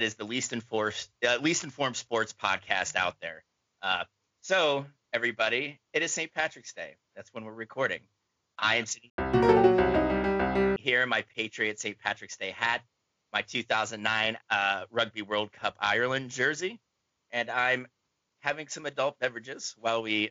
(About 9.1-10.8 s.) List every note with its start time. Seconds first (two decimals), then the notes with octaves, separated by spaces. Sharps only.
9.18 C2
9.33 A#2 F#4
9.42 A#4
9.48 F#3 A4
9.56 G4
9.64 F#3 F#4
9.78 C2
9.94 C2 D#4
10.10 G3
10.24 G3
10.40 C2
10.55 G3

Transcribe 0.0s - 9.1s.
is the least informed, uh, least informed sports podcast out there. Uh, so everybody, it is St. Patrick's Day. That's when we're recording. I am sitting